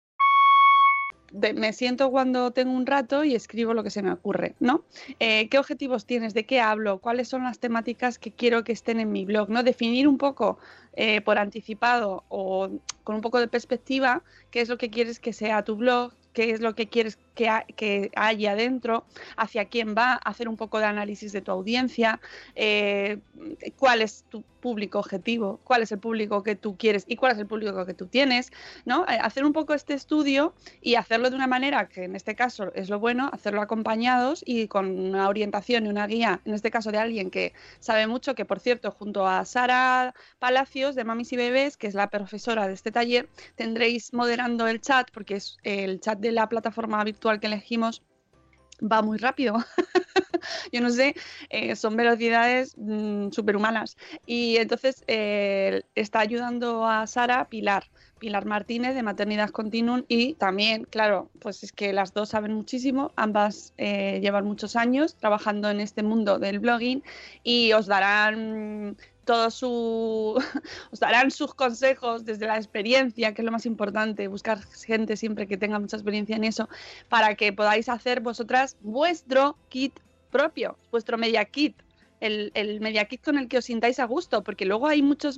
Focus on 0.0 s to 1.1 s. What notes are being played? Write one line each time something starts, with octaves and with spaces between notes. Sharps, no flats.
C#6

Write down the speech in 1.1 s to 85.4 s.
me siento cuando tengo un rato y escribo lo que se me ocurre, ¿no? Eh, ¿Qué objetivos tienes? ¿De qué hablo? ¿Cuáles son las temáticas que quiero que estén en mi blog? ¿no? Definir un poco eh, por anticipado o con un poco de perspectiva qué es lo que quieres que sea tu blog, qué es lo que quieres que, ha, que haya dentro, hacia quién va, hacer un poco de análisis de tu audiencia, eh, cuál es tu público objetivo, cuál es el público que tú quieres y cuál es el público que tú tienes, ¿no? Eh, hacer un poco este estudio y hacerlo de una manera que en este caso es lo bueno, hacerlo acompañados y con una orientación y una guía, en este caso de alguien que sabe mucho, que por cierto, junto a Sara Palacios de Mamis y Bebés, que es la profesora de este taller, tendréis moderando el chat, porque es el chat de la plataforma virtual que elegimos va muy rápido. Yo no sé, eh, son velocidades mmm, superhumanas. Y entonces eh, está ayudando a Sara Pilar, Pilar Martínez de Maternidad Continuum y también, claro, pues es que las dos saben muchísimo, ambas eh, llevan muchos años trabajando en este mundo del blogging y os darán todo su os darán sus consejos desde la experiencia, que es lo más importante, buscar gente siempre que tenga mucha experiencia en eso, para que podáis hacer vosotras vuestro kit propio, vuestro media kit. El, el media kit con el que os sintáis a gusto, porque luego hay muchos